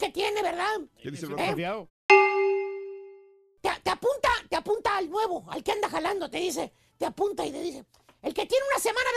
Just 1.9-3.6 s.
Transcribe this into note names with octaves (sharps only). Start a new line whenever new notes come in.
G4 G#5 C7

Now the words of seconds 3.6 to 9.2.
te, te apunta, te apunta al nuevo, al que anda jalando, te dice, te apunta y te dice, el que tiene una semana de